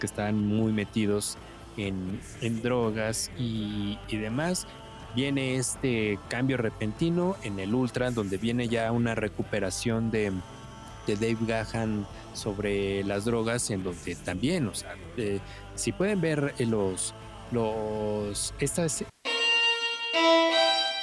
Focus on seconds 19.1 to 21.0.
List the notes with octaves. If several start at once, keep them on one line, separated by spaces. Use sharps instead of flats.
A#4
E4
G5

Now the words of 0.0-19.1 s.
que están muy metidos en, en drogas y, y demás. Viene este cambio repentino en el ultra donde viene ya una recuperación de, de Dave Gahan sobre las drogas en donde también, o sea, eh, si pueden ver eh, los, los estas